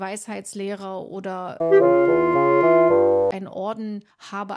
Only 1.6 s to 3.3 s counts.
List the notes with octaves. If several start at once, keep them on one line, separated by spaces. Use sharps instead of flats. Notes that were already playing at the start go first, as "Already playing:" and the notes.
Already playing: E3
G4
C#3 F4
E2
C#3
E3
G2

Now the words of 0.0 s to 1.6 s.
Weisheitslehrer oder